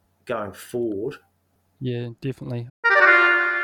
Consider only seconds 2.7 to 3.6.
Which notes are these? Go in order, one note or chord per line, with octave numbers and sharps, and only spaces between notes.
A#4
G4
D5
F#4
F4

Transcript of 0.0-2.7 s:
going forward. Yeah, definitely.